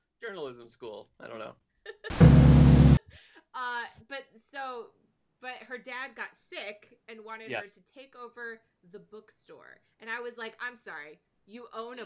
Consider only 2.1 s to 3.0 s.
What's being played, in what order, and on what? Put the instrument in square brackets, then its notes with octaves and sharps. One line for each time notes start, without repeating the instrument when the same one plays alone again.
[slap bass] C#2 B2 D#3 E3